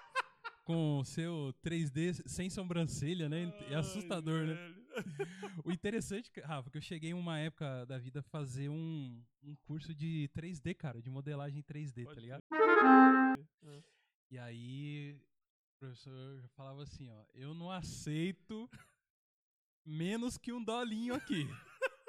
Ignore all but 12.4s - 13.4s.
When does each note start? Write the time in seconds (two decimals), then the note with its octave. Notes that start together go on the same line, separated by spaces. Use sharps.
12.52 D#4
12.60 A4
12.67 F4
12.75 G#4
12.83 C4